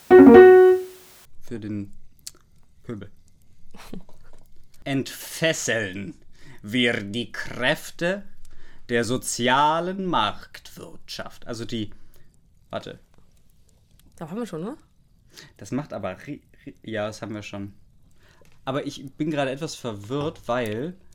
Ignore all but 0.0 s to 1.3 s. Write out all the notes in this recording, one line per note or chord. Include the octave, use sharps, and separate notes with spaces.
F#4
C#4
A#3
F#4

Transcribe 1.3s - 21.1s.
Für den Pöbel. Entfesseln wir die Kräfte der sozialen Marktwirtschaft. Also die. Warte, Da haben wir schon, ne? Das macht aber. Ja, das haben wir schon. Aber ich bin gerade etwas verwirrt, weil,